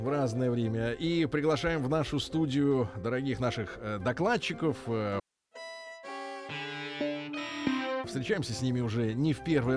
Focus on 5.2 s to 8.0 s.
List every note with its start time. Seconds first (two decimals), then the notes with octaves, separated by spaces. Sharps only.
5.52 E5 B5
6.02 C#4 G4 C#5
6.50 D3 G#4 B5
7.01 D4
7.34 E4 D#5 A#6
7.67 C4